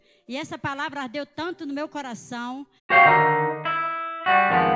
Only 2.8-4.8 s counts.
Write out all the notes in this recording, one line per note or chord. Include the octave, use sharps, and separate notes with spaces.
F#4 G4 C5 C#5 F5 G5
D3 D#3 D#4
E4
G3 F#4
F2 D#3 F3 G#3 B3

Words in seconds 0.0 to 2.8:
E essa palavra ardeu tanto no meu coração